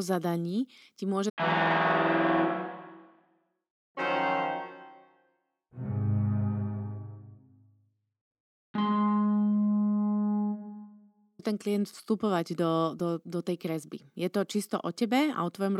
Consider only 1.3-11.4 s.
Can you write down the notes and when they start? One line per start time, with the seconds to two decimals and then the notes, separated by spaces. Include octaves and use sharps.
1.40 E3 F#3
3.97 D#3 F3 F#3 C#4 C5
5.74 G#2 C3
8.75 G#3 C6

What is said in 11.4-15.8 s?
ten klient vstupovať do, do, do tej kresby? Je to čisto o tebe a o tvojom